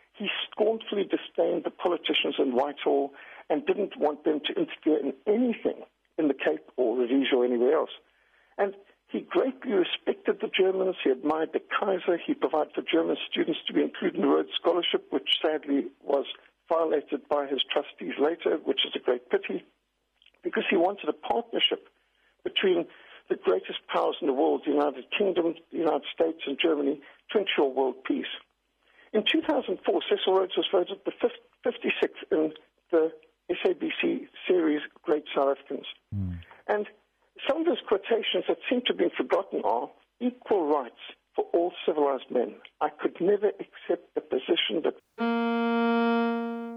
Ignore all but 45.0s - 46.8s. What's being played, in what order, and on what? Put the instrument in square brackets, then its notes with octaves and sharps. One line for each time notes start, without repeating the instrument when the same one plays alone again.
[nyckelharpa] A#3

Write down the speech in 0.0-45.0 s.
he scornfully disdained the politicians in Whitehall and didn't want them to interfere in anything in the Cape or Rhodesia or anywhere else. And he greatly respected the Germans. He admired the Kaiser. He provided for German students to be included in the Rhodes Scholarship, which sadly was violated by his trustees later, which is a great pity, because he wanted a partnership between the greatest powers in the world, the United Kingdom, the United States, and Germany, to ensure world peace. In 2004, Cecil Rhodes was voted the 56th in the SABC series Great South Africans. Mm. And some of his quotations that seem to have been forgotten are equal rights for all civilized men. I could never accept the position that